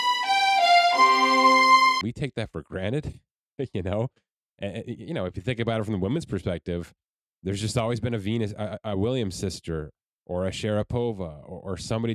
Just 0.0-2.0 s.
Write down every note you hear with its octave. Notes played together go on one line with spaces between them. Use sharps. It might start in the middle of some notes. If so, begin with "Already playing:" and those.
Already playing: B5
G5
F5
C4 G4 C6